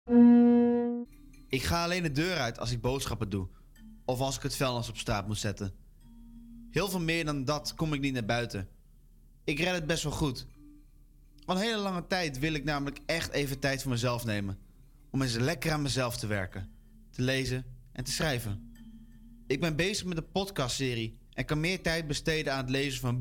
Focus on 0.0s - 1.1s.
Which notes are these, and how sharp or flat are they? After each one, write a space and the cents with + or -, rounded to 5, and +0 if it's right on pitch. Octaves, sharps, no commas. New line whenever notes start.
A#3 +45